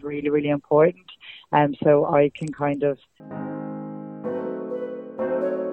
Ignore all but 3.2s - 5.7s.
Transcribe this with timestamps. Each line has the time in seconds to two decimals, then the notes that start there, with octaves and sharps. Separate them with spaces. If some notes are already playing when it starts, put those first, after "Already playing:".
Already playing: D#3 G#3 C4
3.31 D#3 G#3 C4
4.24 F#3 A3 C4 D#4 F#4 B4
4.70 B4
5.18 F#3 A3 C4 D#4 F#4 C5
5.41 C#5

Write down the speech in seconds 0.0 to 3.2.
really, really important. And um, so I can kind of